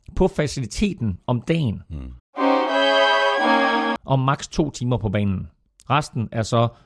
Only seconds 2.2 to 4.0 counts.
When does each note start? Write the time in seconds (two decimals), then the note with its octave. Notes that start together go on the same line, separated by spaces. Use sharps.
2.37 C#4 D#4 F#4 G4 C5 C6
2.72 G#4 C#5 E5 B5 G6
3.39 A#3 C#4 D#4 G5 G#6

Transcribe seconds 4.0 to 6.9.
og maks 2 timer på banen. Resten er så